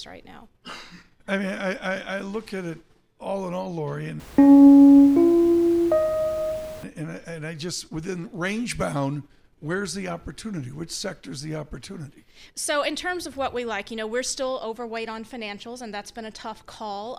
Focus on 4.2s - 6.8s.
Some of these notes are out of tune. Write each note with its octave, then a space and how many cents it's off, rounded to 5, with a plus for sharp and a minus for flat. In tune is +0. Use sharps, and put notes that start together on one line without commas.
C#4 +15
F4 -45
D#5 +10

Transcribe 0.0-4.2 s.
right now. I mean, I, I, I look at it all in all, Lori, and,